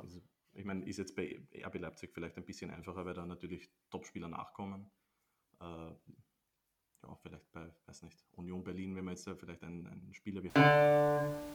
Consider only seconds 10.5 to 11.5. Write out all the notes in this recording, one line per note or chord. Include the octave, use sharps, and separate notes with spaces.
D3